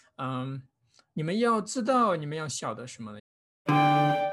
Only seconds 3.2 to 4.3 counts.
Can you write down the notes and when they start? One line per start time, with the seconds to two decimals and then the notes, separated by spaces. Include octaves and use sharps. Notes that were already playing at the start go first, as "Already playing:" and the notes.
3.69 D3 D5 G5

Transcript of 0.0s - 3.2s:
嗯。你们要知道，你们要晓得什么呢？